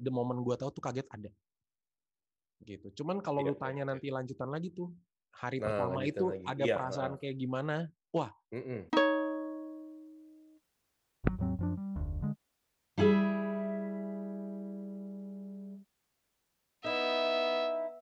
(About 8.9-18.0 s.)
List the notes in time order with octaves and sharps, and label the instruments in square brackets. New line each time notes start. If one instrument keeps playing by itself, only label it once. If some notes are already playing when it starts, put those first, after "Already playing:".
[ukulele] D#4 C#5
[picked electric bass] G#1 B2 F#3
D#2 G#2 F#3 C4
F#2 F3 D4
G3
F1 D2
D3 G#3
[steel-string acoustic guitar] G3 E4 G#4 E5
[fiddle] B3 E5 [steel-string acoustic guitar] D#4 E4